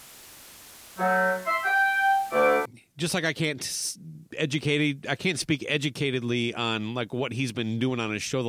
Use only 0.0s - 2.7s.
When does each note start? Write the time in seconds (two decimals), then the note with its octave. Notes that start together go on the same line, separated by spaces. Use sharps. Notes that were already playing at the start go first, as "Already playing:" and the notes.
0.97 F#3 A3
1.46 E5 C6
1.64 G5
2.31 D2 A3 D6